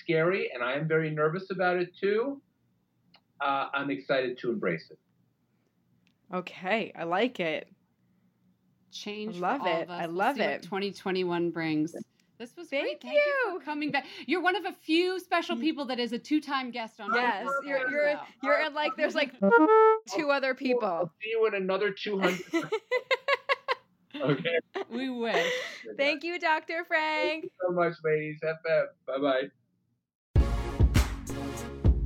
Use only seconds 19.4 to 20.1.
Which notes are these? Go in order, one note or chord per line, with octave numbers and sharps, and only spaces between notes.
G3
A#4
D#4
A4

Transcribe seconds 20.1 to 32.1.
two other people. I'll see you in another 200. okay. We wish. Thank you, Dr. Frank. Thank you so much, ladies. FM. Bye bye.